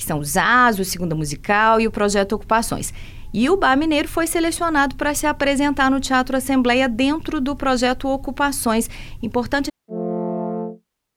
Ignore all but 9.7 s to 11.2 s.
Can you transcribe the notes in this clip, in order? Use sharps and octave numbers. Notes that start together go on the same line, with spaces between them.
F3 A3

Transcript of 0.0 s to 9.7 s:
são os AS, o Segunda Musical e o Projeto Ocupações. E o Bar Mineiro foi selecionado para se apresentar no Teatro Assembleia dentro do projeto Ocupações. Importante